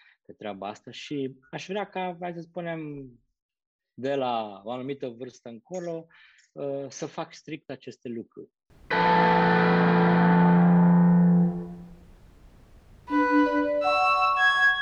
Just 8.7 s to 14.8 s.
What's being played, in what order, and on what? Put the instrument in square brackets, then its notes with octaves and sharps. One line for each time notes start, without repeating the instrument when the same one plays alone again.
[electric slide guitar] F3 A4 B4
[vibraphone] D4 [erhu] B4
[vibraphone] D5
[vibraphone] F#5 C#6 [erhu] E6
[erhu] G#6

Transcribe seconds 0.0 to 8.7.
de treaba asta și aș vrea ca, hai să spunem, de la o anumită vârstă încolo, uh, să fac strict aceste lucruri.